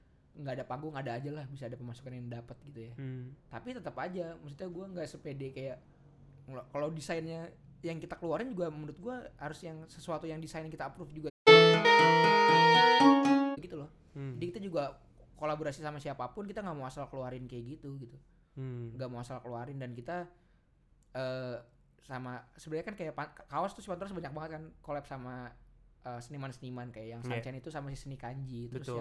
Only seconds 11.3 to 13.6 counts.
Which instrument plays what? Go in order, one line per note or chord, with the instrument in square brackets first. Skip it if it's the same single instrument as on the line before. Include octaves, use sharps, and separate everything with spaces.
[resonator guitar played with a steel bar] E3 [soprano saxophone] A4
[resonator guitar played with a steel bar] G#3
[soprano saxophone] A#4
[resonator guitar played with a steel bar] E3
G#3
E3
B3
C#4
C#4